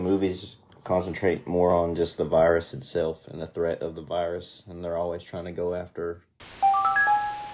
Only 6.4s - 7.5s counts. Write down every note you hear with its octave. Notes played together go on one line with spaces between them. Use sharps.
G5
D6
E6
G#6
G#5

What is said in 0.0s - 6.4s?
movies concentrate more on just the virus itself and the threat of the virus, and they're always trying to go after